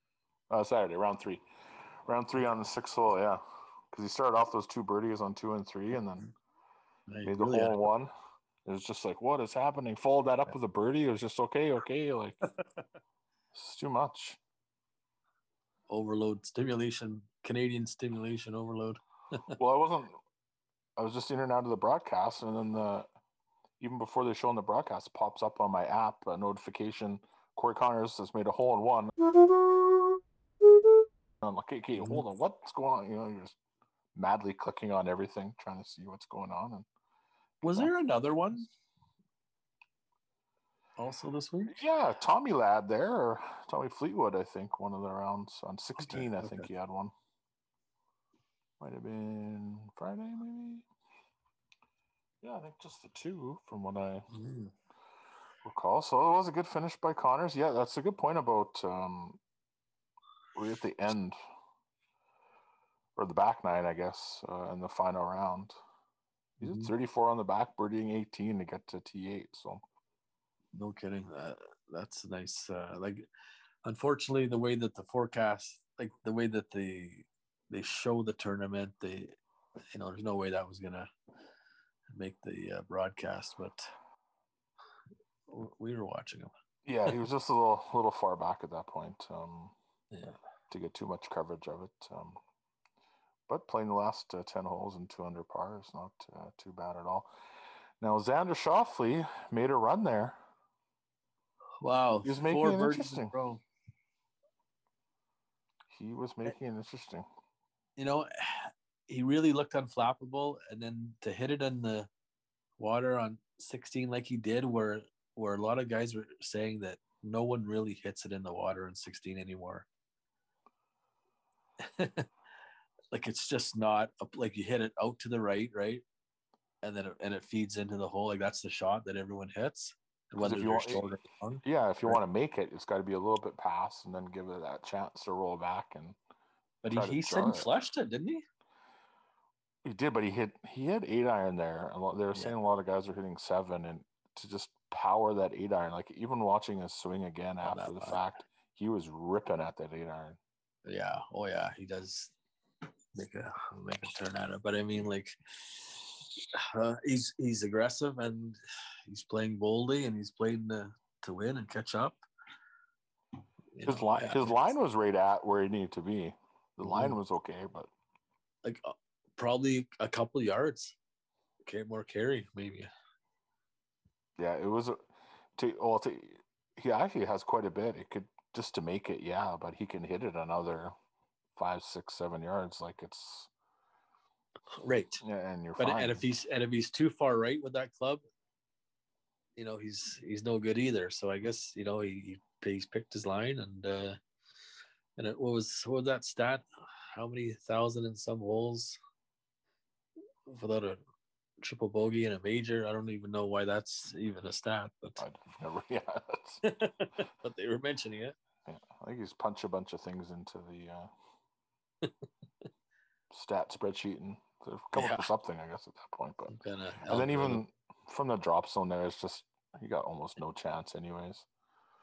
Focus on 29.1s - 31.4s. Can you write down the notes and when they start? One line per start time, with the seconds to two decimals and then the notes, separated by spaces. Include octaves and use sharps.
29.18 E4
29.34 F4
29.48 F#4
30.61 G#4
30.83 A4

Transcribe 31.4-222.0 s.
I'm like, okay, okay, Mhm. hold on, what's going on? You know, you're just madly clicking on everything, trying to see what's going on. And Was there another one? Also this week? yeah, Tommy Ladd there, or Tommy Fleetwood, I think one of the rounds on 16. Okay, I think okay. he had one. Might have been Friday, maybe. Yeah, I think just the two, from what I Mm. recall. So it was a good finish by Conners. Yeah, that's a good point about um, we're at the end or the back nine, I guess, uh, in the final round. He's Mhm. at 34 on the back, birdieing 18 to get to T8. So No kidding. Uh, that's nice. Uh, like, unfortunately, the way that the forecast, like the way that they they show the tournament, they, you know, there's no way that was gonna make the uh, broadcast, but we were watching them. yeah, he was just a little little far back at that point um, Yeah. to get too much coverage of it. Um, but playing the last uh, 10 holes and two under par is not uh, too bad at all. Now, Xander Schauffele made a run there. Wow. He was making four it interesting. a row. He was making it interesting. you know, he really looked unflappable, and then to hit it in the water on 16 like he did, where where a lot of guys were saying that no one really hits it in the water in 16 anymore. like it's just not like you hit it out to the right, right, and then it, and it feeds into the hole. Like that's the shot that everyone hits, whether if you want- short or long. Yeah, if you Right. want to make it, it's got to be a little bit past and then give it that chance to roll back. And But he, he said he it. flushed it, didn't he? he did, but he hit he had eight iron there. They were Yeah. saying a lot of guys are hitting seven, and to just power that eight iron, like even watching his swing again after the fact, he was ripping at that eight iron. Yeah. Oh yeah, he does make a make a turn at it. But I mean, like, uh, he's he's aggressive and he's playing boldly and he's playing to, to win and catch up. You His know, line, yeah, his line was right at where he needed to be. The Mhm. line was okay, but like uh, probably a couple yards, okay, more carry maybe. yeah, it was. a- To well, to, he actually has quite a bit. It could just to make it, yeah, but he can hit it another five, six, seven yards. Like it's Right. yeah, and you're But fine. and if he's and if he's too far right with that club, you know he's he's no good either. So I guess you know he, he he's picked his line and uh and it what was what was that stat? How many thousand and some holes without a triple bogey and a major? I don't even know why that's even a stat, but I've never, yeah, but they were mentioning it. Yeah, I think he's punched a bunch of things into the uh, stat spreadsheet and they've come Yeah. up with something, I guess, at that point. But Some kind and then even from the drop zone there, it's just he got almost no chance, anyways.